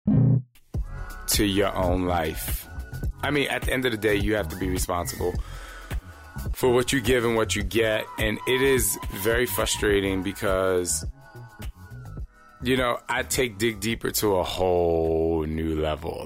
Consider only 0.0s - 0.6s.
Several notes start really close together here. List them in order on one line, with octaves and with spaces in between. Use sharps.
G#3 C4 D#3 B2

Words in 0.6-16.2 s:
to your own life. I mean, at the end of the day, you have to be responsible for what you give and what you get. And it is very frustrating because, you know, I take dig deeper to a whole new level.